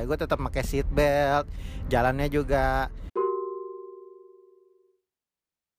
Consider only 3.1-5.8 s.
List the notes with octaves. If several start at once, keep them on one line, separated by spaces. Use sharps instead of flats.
F#4 G4 A#4 C6